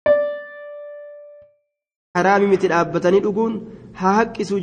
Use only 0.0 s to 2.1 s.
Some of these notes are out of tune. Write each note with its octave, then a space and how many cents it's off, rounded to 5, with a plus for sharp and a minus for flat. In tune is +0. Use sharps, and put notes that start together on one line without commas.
D5 -5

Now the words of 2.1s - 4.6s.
haraami miti dhaabbatanii dhuguun haa haqqisuu